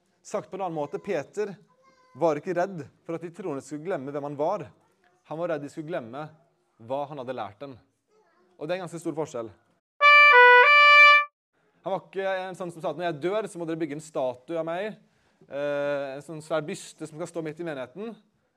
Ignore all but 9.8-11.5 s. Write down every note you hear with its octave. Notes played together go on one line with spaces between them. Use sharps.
D5
B4
D5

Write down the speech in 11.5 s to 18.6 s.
Han var ikke en sånn som sa at når jeg dør, så må dere bygge en statue av meg. Eh, en sånn svær byste som skal stå midt i menigheten.